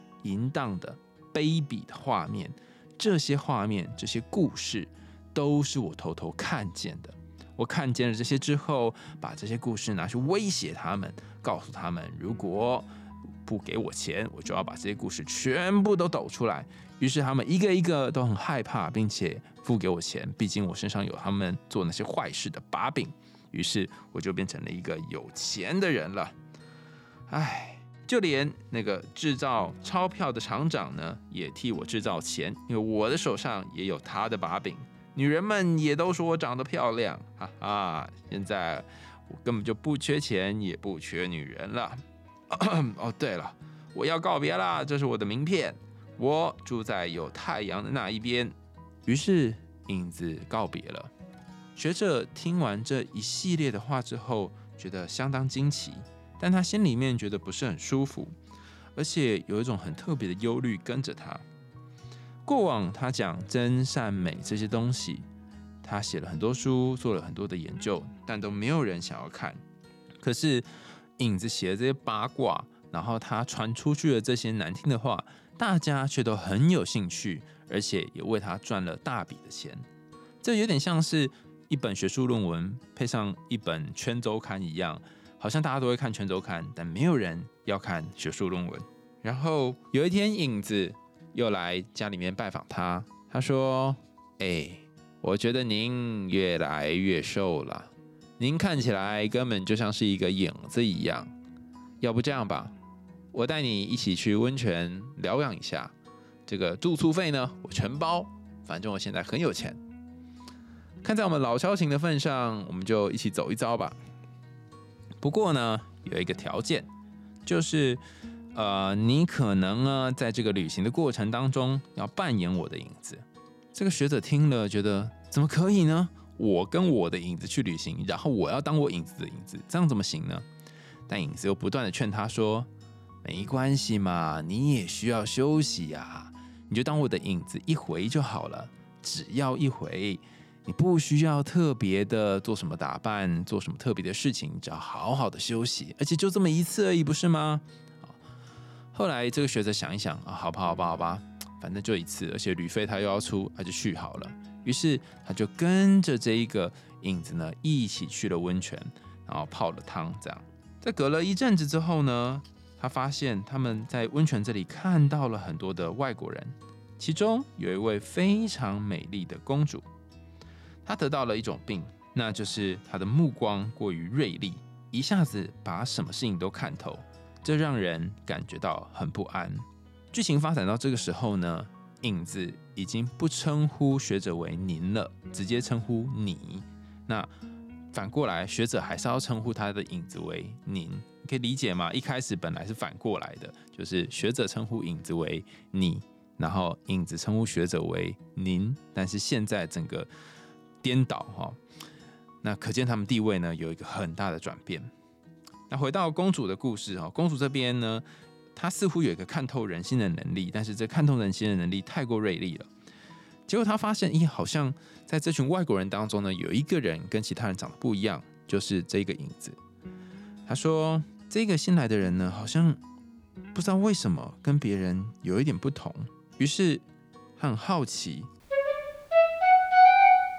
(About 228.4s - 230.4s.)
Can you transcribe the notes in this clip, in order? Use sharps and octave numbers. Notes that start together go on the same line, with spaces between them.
C#5
D5
E5
F#5
F#5
G5
F#5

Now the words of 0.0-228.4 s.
淫荡的、卑鄙的画面，这些画面、这些故事，都是我偷偷看见的。我看见了这些之后，把这些故事拿去威胁他们，告诉他们，如果不给我钱，我就要把这些故事全部都抖出来。于是他们一个一个都很害怕，并且付给我钱，毕竟我身上有他们做那些坏事的把柄。于是我就变成了一个有钱的人了，唉，就连那个制造钞票的厂长呢，也替我制造钱，因为我的手上也有他的把柄。女人们也都说我长得漂亮，哈哈！现在我根本就不缺钱，也不缺女人了。哦，对了，我要告别啦，这是我的名片，我住在有太阳的那一边。于是影子告别了。学者听完这一系列的话之后，觉得相当惊奇，但他心里面觉得不是很舒服，而且有一种很特别的忧虑跟着他。过往他讲真善美这些东西，他写了很多书，做了很多的研究，但都没有人想要看。可是影子写的这些八卦，然后他传出去的这些难听的话，大家却都很有兴趣，而且也为他赚了大笔的钱。这有点像是。一本学术论文配上一本圈周刊一样，好像大家都会看圈周刊，但没有人要看学术论文。然后有一天，影子又来家里面拜访他，他说：“哎，我觉得您越来越瘦了，您看起来根本就像是一个影子一样。要不这样吧，我带你一起去温泉疗养一下，这个住宿费呢，我全包，反正我现在很有钱。”看在我们老交情的份上，我们就一起走一遭吧。不过呢，有一个条件，就是呃，你可能呢，在这个旅行的过程当中，要扮演我的影子。这个学者听了，觉得怎么可以呢？我跟我的影子去旅行，然后我要当我影子的影子，这样怎么行呢？但影子又不断的劝他说：“没关系嘛，你也需要休息呀，你就当我的影子一回就好了，只要一回。”你不需要特别的做什么打扮，做什么特别的事情，只要好好的休息，而且就这么一次而已，不是吗？后来这个学者想一想啊，好吧，好吧，好吧，反正就一次，而且旅费他又要出，他就续好了。于是他就跟着这一个影子呢，一起去了温泉，然后泡了汤。这样，在隔了一阵子之后呢，他发现他们在温泉这里看到了很多的外国人，其中有一位非常美丽的公主。他得到了一种病，那就是他的目光过于锐利，一下子把什么事情都看透，这让人感觉到很不安。剧情发展到这个时候呢，影子已经不称呼学者为您了，直接称呼你。那反过来，学者还是要称呼他的影子为您，你可以理解吗？一开始本来是反过来的，就是学者称呼影子为你，然后影子称呼学者为您，但是现在整个颠倒哈，那可见他们地位呢有一个很大的转变。那回到公主的故事哈，公主这边呢，她似乎有一个看透人心的能力，但是这看透人心的能力太过锐利了。结果她发现，咦，好像在这群外国人当中呢，有一个人跟其他人长得不一样，就是这个影子。她说，这个新来的人呢，好像不知道为什么跟别人有一点不同。于是她很好奇，